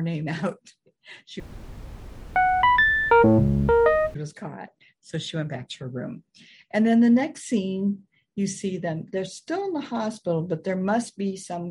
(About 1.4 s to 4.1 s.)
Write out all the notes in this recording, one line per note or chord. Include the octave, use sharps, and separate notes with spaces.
F#5
B5
A6
A#4
A2
C#2
A#4
D#5